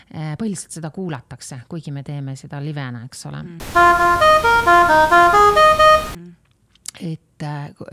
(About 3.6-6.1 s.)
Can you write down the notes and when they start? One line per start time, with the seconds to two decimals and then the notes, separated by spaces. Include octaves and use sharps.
3.75 F4
3.99 F4
4.21 D#5
4.44 A#4
4.66 F4
4.89 D#4
5.11 F4
5.33 G#4
5.56 D#5
5.79 D#5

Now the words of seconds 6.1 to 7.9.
-hmm et äh,